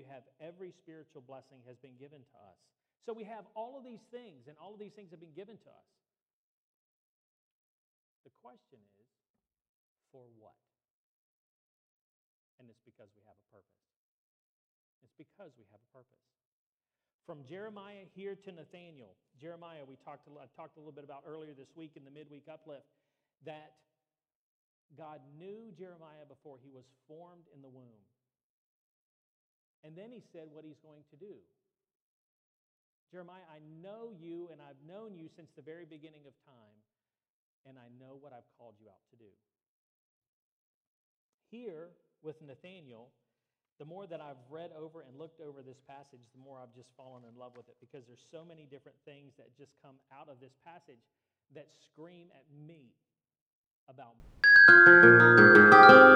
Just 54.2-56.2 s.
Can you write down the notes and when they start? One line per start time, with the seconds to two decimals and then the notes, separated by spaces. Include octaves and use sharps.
54.44 G#6
54.56 G6
54.68 F4 F6
54.86 F3
55.03 A#2
55.20 D#4
55.37 G#2 G6
55.55 G#2
55.72 G4 D#6
55.83 F6
55.89 C4 D#6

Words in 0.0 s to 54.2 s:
have every spiritual blessing has been given to us. So we have all of these things, and all of these things have been given to us. The question is, for what? And it's because we have a purpose. It's because we have a purpose. From Jeremiah here to Nathaniel, Jeremiah, we talked, I talked a little bit about earlier this week in the midweek uplift, that God knew Jeremiah before he was formed in the womb. And then he said what he's going to do. Jeremiah, I know you and I've known you since the very beginning of time, and I know what I've called you out to do. Here with Nathaniel, the more that I've read over and looked over this passage, the more I've just fallen in love with it because there's so many different things that just come out of this passage that scream at me about